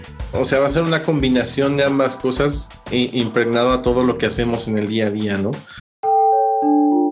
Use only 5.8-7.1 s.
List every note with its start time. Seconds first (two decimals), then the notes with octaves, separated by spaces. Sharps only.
6.03 A4 G5
6.32 C#5
6.62 D4
6.92 F4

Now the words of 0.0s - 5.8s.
o sea, va a ser una combinación de ambas cosas impregnado a todo lo que hacemos en el día a día, ¿no?